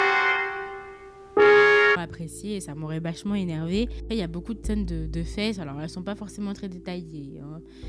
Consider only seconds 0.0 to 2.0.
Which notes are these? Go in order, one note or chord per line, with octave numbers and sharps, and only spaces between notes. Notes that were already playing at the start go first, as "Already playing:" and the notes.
Already playing: A#3 C#4 F#4 G4 A4 C5
F4 G#4 A#4 C#5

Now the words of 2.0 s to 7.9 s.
apprécié et ça m'aurait vachement énervé. Il y a beaucoup de scènes de, de fesses, alors elles sont pas forcément très détaillées, hein,